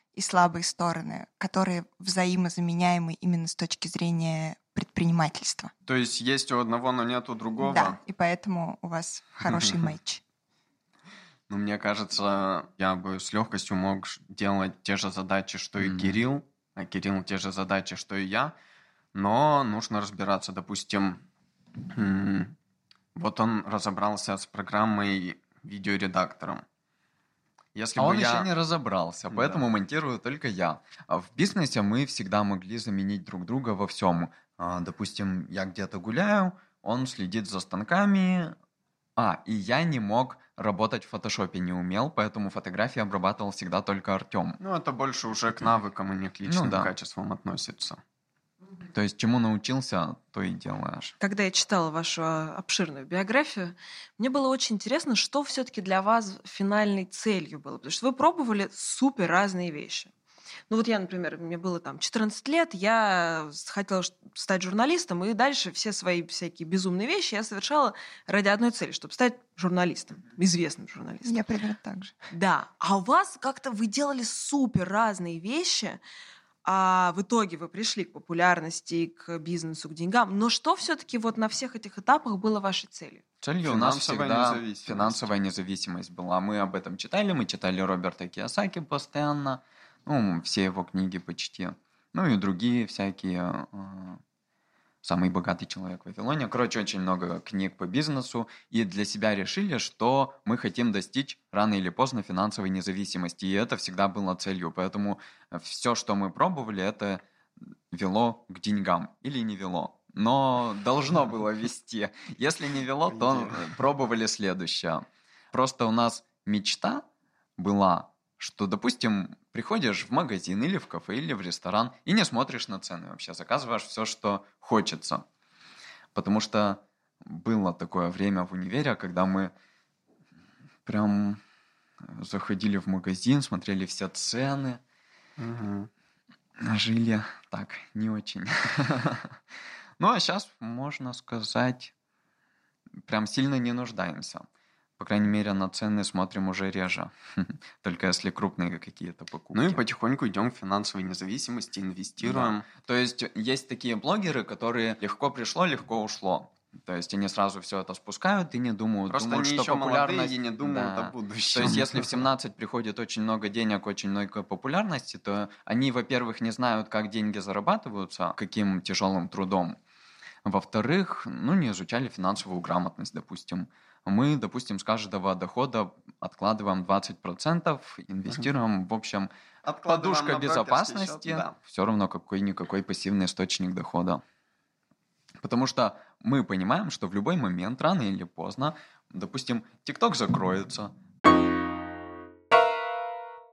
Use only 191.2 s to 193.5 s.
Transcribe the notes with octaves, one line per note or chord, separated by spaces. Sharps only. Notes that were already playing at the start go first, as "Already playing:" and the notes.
F2 D#4 C#6
A#4 B4 E5 F5 C#6